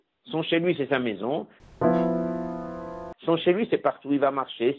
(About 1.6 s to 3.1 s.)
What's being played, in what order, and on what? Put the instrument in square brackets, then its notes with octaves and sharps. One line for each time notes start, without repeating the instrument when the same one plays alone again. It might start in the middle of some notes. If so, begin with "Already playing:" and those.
[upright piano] F3 B3 E4